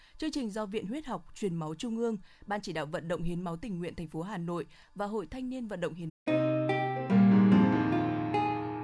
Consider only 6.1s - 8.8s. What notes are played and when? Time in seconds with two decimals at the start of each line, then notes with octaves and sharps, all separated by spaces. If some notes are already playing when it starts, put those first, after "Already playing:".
6.27 C3 C4 D#4
6.69 G4
6.96 C4
7.10 A#2 G3 A#3
7.31 G#2 G#3
7.51 F2 F3 C4
7.72 D#2 D#3
7.92 F4
8.34 G#4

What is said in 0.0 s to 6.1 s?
Chương trình do Viện Huyết học Truyền máu Trung ương, Ban chỉ đạo vận động hiến máu tình nguyện thành phố Hà Nội và Hội Thanh niên vận động hiến